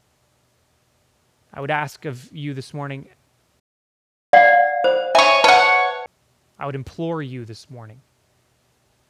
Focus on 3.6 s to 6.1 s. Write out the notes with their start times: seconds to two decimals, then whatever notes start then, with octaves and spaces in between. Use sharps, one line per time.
4.33 D5 F5 F#5
4.84 C5
5.15 C#5 E5 G#5
5.44 B4 C#5 F#5 A5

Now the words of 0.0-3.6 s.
I would ask of you this morning,